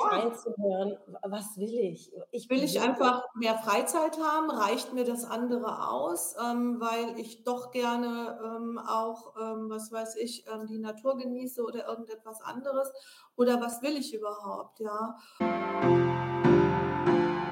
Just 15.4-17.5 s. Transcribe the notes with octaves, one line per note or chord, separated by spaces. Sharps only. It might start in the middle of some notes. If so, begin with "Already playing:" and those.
Already playing: G2 F3 A3 C4
F2 C3 F3
F1 F2 D3 G3
D2 D3 F3